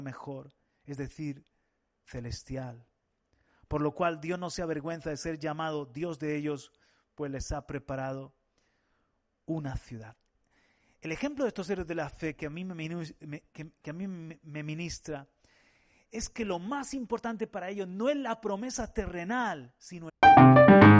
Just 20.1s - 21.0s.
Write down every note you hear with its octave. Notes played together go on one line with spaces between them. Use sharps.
G5
C3
D5
G3
G#2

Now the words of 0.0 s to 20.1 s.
mejor, es decir, celestial por lo cual Dios no se avergüenza de ser llamado Dios de ellos, pues les ha preparado una ciudad. El ejemplo de estos héroes de la fe que a mí me, que a mí me ministra es que lo más importante para ellos no es la promesa terrenal, sino